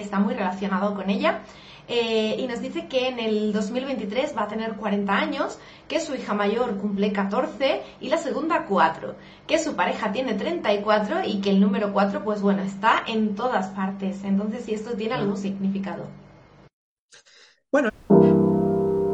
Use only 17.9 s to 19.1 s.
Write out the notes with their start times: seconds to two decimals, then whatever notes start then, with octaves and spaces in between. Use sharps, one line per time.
18.10 G2 E3 G3 A#3